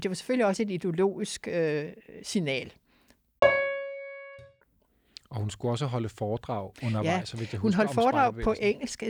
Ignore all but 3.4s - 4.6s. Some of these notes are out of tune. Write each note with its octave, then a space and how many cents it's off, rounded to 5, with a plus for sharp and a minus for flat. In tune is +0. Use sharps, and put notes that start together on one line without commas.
C#5 -5